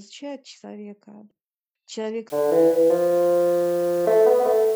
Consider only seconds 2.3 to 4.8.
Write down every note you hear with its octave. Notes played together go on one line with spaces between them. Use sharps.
D3
E3
E3
F3
A3
B3
B3
A3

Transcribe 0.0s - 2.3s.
изучают человека. Человек